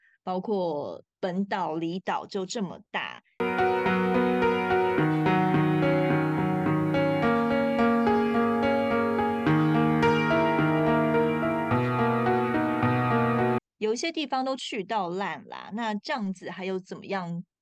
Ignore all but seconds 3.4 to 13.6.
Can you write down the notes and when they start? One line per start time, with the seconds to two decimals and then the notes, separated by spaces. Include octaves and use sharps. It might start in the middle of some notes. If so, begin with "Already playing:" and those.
Already playing: F#3 B3 A#4
3.58 F#4
3.86 F#3
4.14 B3
4.42 A#4
4.70 F#4
4.98 D#3
5.26 F#3
5.54 D#3
5.82 C#4
6.10 D#3
6.38 F#3
6.66 D#3
6.94 C#4
7.22 A#3
7.50 C#4
7.79 A#3
8.07 G#4
8.34 A#3
8.63 C#4
8.91 A#3
9.18 G#4
9.47 D#3
9.74 A#3
10.03 A#4
10.30 E4
10.59 D#3
10.86 A#3
11.14 A#4
11.42 E4
11.71 B2
11.98 A#3
12.26 F#4
12.54 D#4
12.83 B2
13.10 A#3
13.39 F#4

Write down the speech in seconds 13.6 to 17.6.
有一些地方都去到烂啦。那这样子还有怎么样？